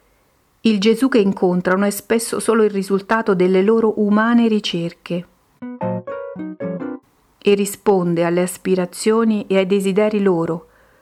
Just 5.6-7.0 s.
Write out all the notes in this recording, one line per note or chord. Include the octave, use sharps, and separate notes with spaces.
B3
A#2 F#3 F4 C5 D#5 A5
A#4 B4 C#5
F#3 D#4
F3 G3 C#4 A4 C#5
C4 D4 F4 A#4 B4